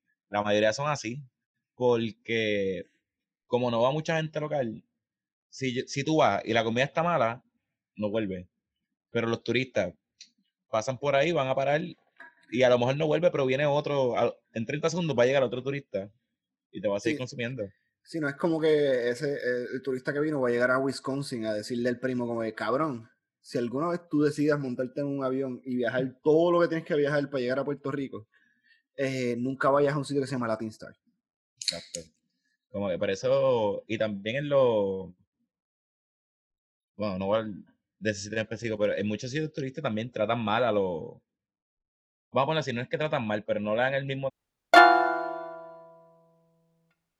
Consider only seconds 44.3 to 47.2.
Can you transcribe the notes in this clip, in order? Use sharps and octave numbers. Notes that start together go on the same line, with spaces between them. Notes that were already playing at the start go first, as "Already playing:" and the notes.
E3 F4 F#4 F5